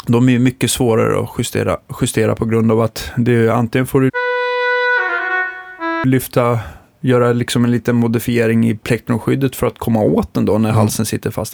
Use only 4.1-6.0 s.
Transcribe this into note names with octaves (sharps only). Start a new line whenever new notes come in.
B4
F#4
F4
F#4
F#4
E4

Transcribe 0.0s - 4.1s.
de är mycket svårare att justera, justera på grund av att det, antingen får du